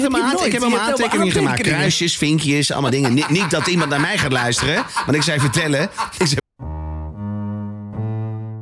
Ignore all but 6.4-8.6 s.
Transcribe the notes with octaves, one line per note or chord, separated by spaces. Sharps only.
D#2
G#2
A2